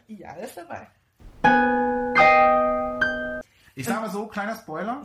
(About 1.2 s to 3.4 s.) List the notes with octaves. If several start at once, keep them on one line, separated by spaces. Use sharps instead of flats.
B3 G#5
D#5 G5 D#6 G6 C7
G6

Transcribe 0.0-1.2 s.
Ja, ist dabei.